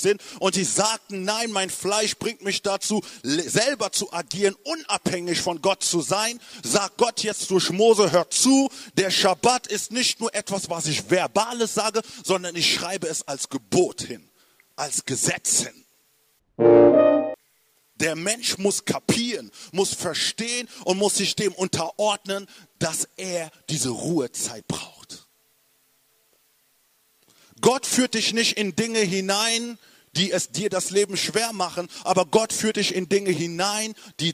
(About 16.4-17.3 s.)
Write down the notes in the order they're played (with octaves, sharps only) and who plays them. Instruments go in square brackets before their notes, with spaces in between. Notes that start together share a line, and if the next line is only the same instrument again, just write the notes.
[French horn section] A#2 D3
C4 D4 D#5